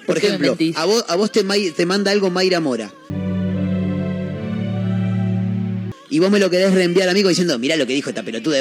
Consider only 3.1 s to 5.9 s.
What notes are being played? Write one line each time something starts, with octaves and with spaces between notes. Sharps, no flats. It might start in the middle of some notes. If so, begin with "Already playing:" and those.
Already playing: G2 D3 F#3 B4 D5
C5 E5
A2 F#3 D5 F#5
E5 G5